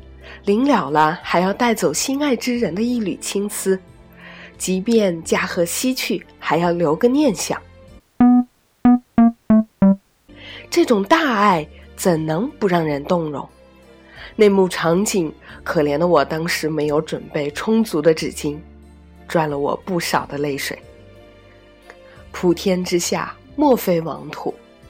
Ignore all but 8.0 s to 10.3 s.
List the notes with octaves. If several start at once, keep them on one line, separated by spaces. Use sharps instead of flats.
B3
B3
A#3
A3
G3